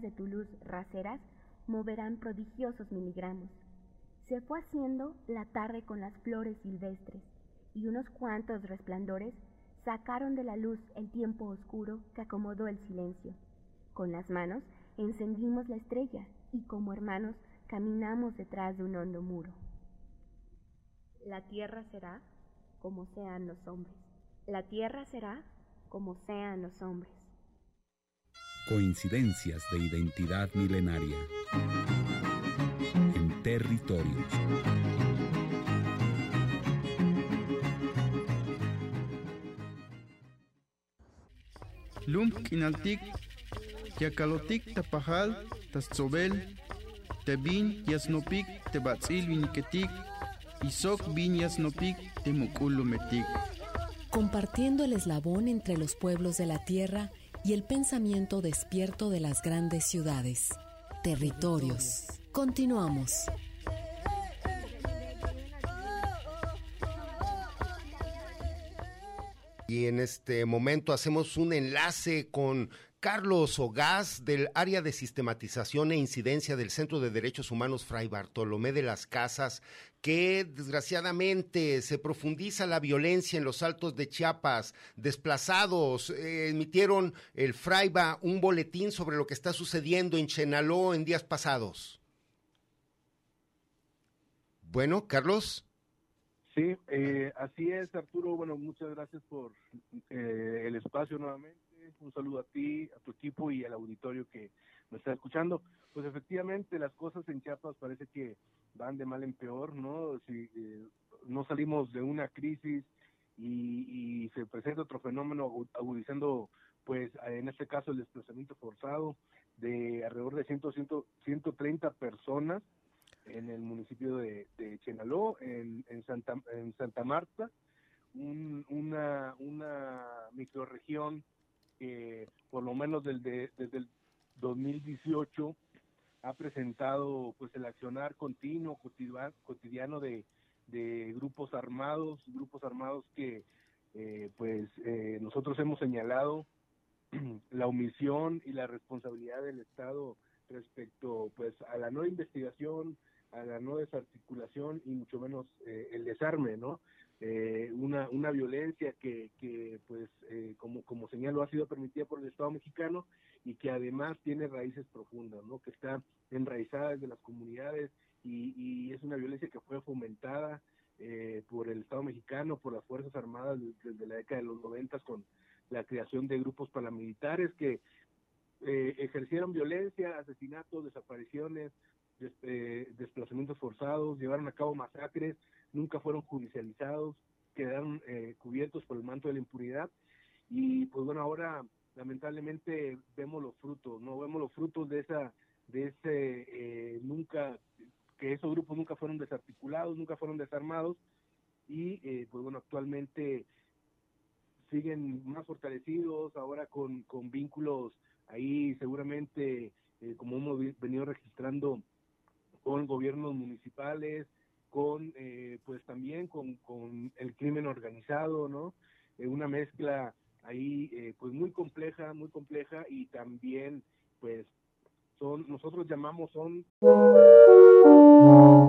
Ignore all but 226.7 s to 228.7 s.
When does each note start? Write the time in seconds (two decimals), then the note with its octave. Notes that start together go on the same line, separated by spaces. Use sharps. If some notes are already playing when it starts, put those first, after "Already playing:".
226.83 G#3 B4
227.14 A#4 D5
227.47 F#4
227.85 D4
228.19 C#3